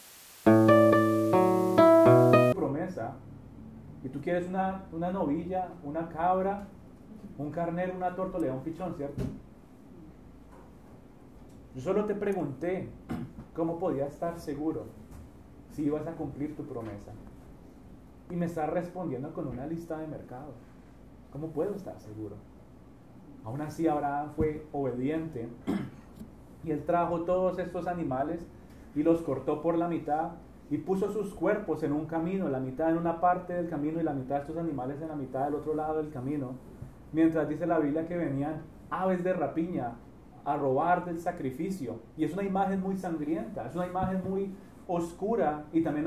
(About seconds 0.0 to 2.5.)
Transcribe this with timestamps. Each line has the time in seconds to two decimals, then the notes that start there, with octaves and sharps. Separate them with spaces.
0.46 A2
0.68 D5
0.93 D5
1.33 F#3
1.78 E4
2.06 B2
2.33 D#5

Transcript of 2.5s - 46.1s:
promesa? Y tú quieres una, una novilla, una cabra, un carnero, una tortolea, un pichón, ¿cierto? Yo solo te pregunté cómo podía estar seguro si ibas a cumplir tu promesa. Y me estás respondiendo con una lista de mercado. ¿Cómo puedo estar seguro? Aún así Abraham fue obediente y él trajo todos estos animales y los cortó por la mitad y puso sus cuerpos en un camino, la mitad en una parte del camino y la mitad de estos animales en la mitad del otro lado del camino. Mientras dice la Biblia que venían aves de rapiña a robar del sacrificio. Y es una imagen muy sangrienta, es una imagen muy oscura y también